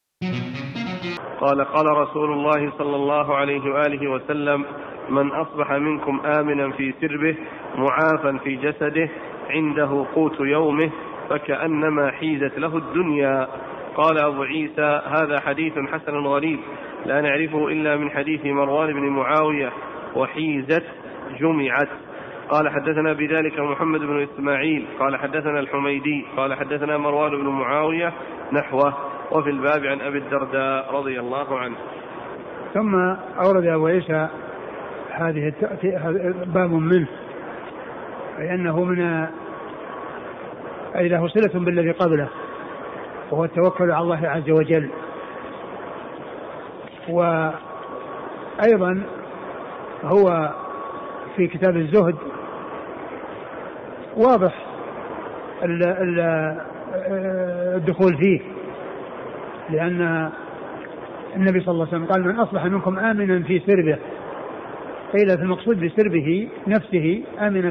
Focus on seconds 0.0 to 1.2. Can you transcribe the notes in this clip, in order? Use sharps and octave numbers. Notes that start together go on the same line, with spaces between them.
F#3
B2
C#3
A#3
F#3
F3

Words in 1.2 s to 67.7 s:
قال قال رسول الله صلى الله عليه وآله وسلم من أصبح منكم آمنا في سربه معافا في جسده عنده قوت يومه فكأنما حيزت له الدنيا. قال أبو عيسى هذا حديث حسن غريب لا نعرفه إلا من حديث مروان بن معاوية وحيزت جمعت. قال حدثنا بذلك محمد بن إسماعيل قال حدثنا الحميدي قال حدثنا مروان بن معاوية نحوه وفي الباب عن أبي الدرداء رضي الله عنه. ثم أورد أبو عيسى هذه باب منه لأنه من أي له صلة بالذي قبله وهو التوكل على الله عز وجل. وأيضا هو في كتاب الزهد واضح الدخول فيه لأن النبي صلى الله عليه وسلم قال من أصبح منكم آمنا في سربه. قيل في المقصود بسربه نفسه آمنا